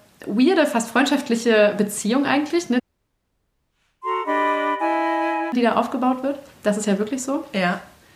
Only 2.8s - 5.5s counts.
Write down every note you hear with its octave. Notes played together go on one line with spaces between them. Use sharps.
F#4 A4 A#5 C6
D4 G4 D#5 B5
E4 D#5 G#5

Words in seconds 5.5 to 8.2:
die da aufgebaut wird. Das ist ja wirklich so. Ja.